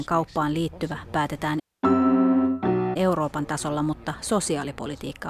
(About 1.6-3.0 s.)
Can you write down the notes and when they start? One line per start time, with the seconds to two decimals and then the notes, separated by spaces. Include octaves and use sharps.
1.84 F#2 C4 G4 E6
2.63 B1 F#3